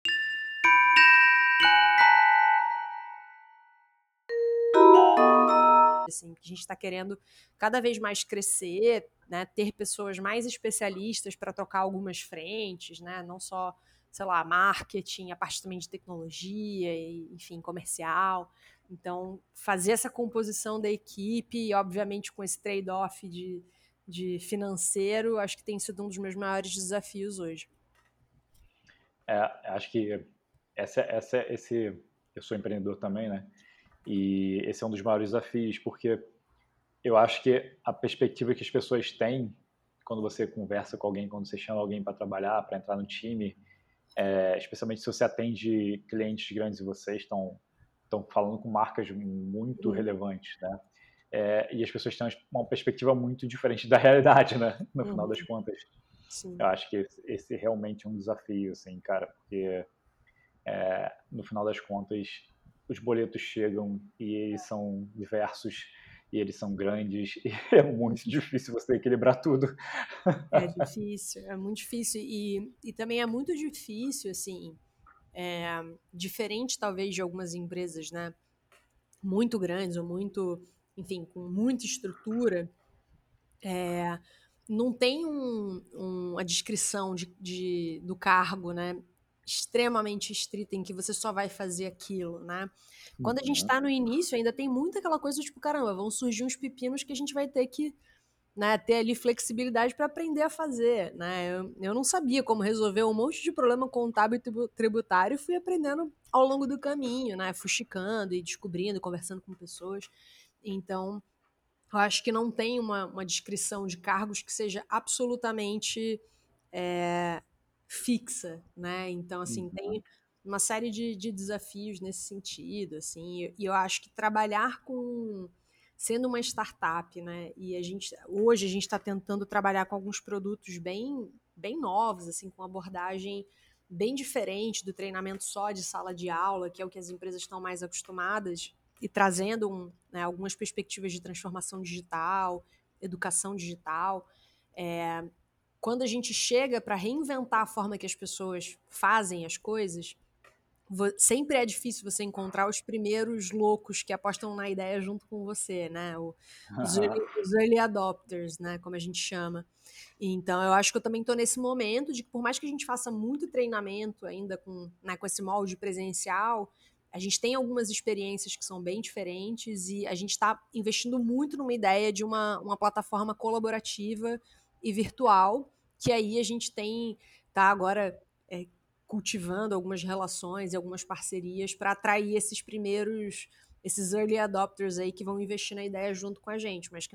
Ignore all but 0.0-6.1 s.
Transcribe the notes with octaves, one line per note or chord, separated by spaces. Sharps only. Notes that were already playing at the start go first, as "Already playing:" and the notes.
A6 F7
B5 G6 C#7 D7
G6 A#6 E7 F7
G#5 F#6 C#7 F#7
A5 A#5 F#6 B6
A#4
E4 F#4 G4 D#5 A#5 B5
F5 F#5 G#5
B3 A4 D#5 C#6 D#6
D#5 A#5 E6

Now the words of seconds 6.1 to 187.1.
assim, que a gente está querendo cada vez mais crescer, né, ter pessoas mais especialistas para tocar algumas frentes, né, não só sei lá, marketing, a parte também de tecnologia, enfim, comercial. Então, fazer essa composição da equipe, e obviamente com esse trade-off de, de financeiro, acho que tem sido um dos meus maiores desafios hoje. É, acho que essa, essa, esse, eu sou empreendedor também, né? E esse é um dos maiores desafios, porque eu acho que a perspectiva que as pessoas têm quando você conversa com alguém, quando você chama alguém para trabalhar, para entrar no time, é, especialmente se você atende clientes grandes e vocês estão estão falando com marcas muito uhum. relevantes, né? É, e as pessoas têm uma perspectiva muito diferente da realidade, né? No final das uhum. contas. Sim. Eu acho que esse, esse, realmente é um desafio, assim, cara, porque é, no final das contas os boletos chegam e eles são diversos e eles são grandes e é muito difícil você equilibrar tudo. É difícil, é muito difícil e, e também é muito difícil, assim, é, diferente talvez de algumas empresas, né, muito grandes ou muito, enfim, com muita estrutura, é, não tem um, um, uma descrição de, de, do cargo, né, extremamente estrita em que você só vai fazer aquilo, né? Quando a gente está no início, ainda tem muito aquela coisa tipo, caramba, vão surgir uns pepinos que a gente vai ter que né, ter ali flexibilidade para aprender a fazer. Né? Eu, eu, não sabia como resolver um monte de problema contábil e tributário e fui aprendendo ao longo do caminho, né? fuxicando e descobrindo, conversando com pessoas. Então, eu acho que não tem uma, uma descrição de cargos que seja absolutamente é, fixa, né? Então, assim, uhum. tem uma série de, de desafios nesse sentido, assim, e eu acho que trabalhar com sendo uma startup, né? E a gente hoje a gente está tentando trabalhar com alguns produtos bem bem novos, assim, com abordagem bem diferente do treinamento só de sala de aula, que é o que as empresas estão mais acostumadas, e trazendo um, né, algumas perspectivas de transformação digital, educação digital. É, quando a gente chega para reinventar a forma que as pessoas fazem as coisas, sempre é difícil você encontrar os primeiros loucos que apostam na ideia junto com você, né? O, os, early, os, early, adopters, né? Como a gente chama. Então, eu acho que eu também estou nesse momento de que, por mais que a gente faça muito treinamento ainda com, né, com esse molde presencial, a gente tem algumas experiências que são bem diferentes e a gente está investindo muito numa ideia de uma, uma plataforma colaborativa e virtual, que aí a gente tem, tá agora cultivando algumas relações e algumas parcerias para atrair esses primeiros, esses early adopters aí que vão investir na ideia junto com a gente, mas que